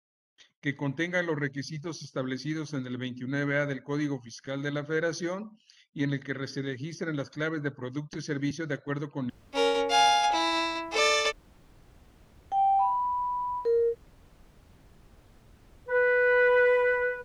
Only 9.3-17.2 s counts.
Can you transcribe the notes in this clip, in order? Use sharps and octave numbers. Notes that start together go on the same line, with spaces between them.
C#4 A#4
F5 G#5
E4
A4 D5
G5
B5
A#4
B4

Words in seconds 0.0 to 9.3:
que contenga los requisitos establecidos en el 29A del Código Fiscal de la Federación y en el que se registren las claves de producto y servicio de acuerdo con